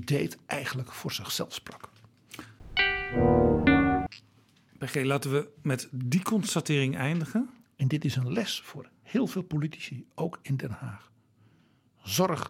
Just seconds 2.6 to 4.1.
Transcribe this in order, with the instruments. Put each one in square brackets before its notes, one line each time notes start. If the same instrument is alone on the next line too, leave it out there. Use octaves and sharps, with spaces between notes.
[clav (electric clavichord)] G4 F#5
[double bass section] F#1 D#2 D#3 [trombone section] A#2 B3
[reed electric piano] C#4 [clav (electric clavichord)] D4 [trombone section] F#4